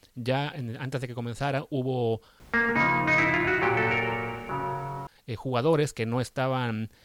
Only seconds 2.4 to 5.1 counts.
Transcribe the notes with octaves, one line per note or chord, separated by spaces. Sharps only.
A#3
C#3 F3 D#4
D#4
E4
F4
F#4
A#2 F#3 G4
A4
A#4
C#3 F#3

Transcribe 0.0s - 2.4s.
ya en, antes de que comenzara hubo